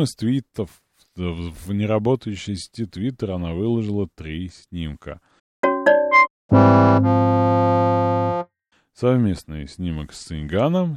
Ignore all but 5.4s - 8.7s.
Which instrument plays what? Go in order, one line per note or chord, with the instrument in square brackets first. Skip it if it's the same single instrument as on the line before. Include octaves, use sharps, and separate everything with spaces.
[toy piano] C#4 F#4 C#5
D#4 C#5 D5
[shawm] C6
[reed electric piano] G#2 C4 [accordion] E3 G3
[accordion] F3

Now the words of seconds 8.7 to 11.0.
Совместный снимок с Цинганом,